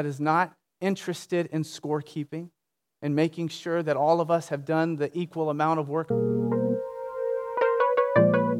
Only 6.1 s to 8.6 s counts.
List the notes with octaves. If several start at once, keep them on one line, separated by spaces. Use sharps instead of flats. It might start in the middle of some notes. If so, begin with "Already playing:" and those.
Already playing: B2 G3 A#3 G#4 A#4
A#4 C5
B4
A#4 C5
B4 C#5
B4 C#5
A#2 F3 G#3 C5 D5
B4 C#5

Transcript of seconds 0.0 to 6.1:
is not interested in scorekeeping and making sure that all of us have done the equal amount of work